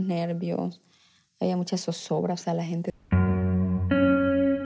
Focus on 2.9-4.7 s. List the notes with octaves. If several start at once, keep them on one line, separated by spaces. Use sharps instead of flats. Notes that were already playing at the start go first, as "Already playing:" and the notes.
F#2
C#4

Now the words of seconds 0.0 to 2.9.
nervios, había mucha zozobra. O sea, la gente